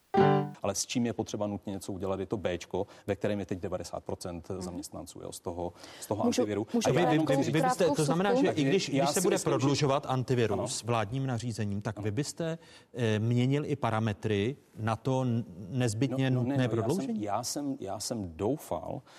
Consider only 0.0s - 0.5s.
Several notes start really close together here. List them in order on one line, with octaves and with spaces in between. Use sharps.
G4 G3 D3 D4